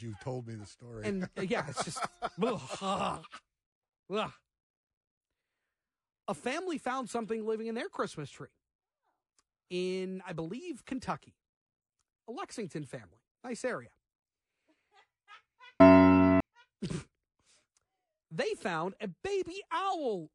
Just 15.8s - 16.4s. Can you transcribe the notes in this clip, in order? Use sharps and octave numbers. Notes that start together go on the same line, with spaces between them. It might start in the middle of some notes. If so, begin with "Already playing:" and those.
Already playing: F#2 E5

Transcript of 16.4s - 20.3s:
they found a baby owl